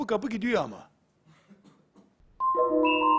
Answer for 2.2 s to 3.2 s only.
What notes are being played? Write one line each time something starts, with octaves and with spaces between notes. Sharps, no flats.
C6
F4 B4 D#5
D#4
B5 E7 F7
A#5 C6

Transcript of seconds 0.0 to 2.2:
kapı gidiyor ama.